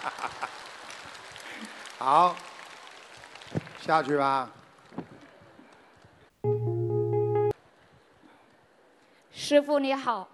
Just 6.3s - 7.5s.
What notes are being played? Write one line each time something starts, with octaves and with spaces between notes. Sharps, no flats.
A#2 G#4
F4
A#2 G#4
G#4
G#4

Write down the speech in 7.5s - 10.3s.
师傅你好。